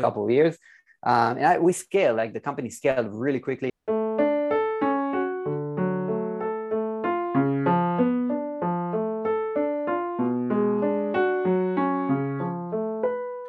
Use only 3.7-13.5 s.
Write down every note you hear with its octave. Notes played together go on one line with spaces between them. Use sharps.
A3
D4
A4
C#4
F#4
D3
F#3
A3
A4
A3
F4
C#3
F3
B3
D4
F3
A3
A4
D4
F4
B2
G#3
D4
F#4
F#3
C#4
C#3
F3
A3
B4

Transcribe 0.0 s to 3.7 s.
a couple of years. Um, and I, we scaled, like the company scaled really quickly.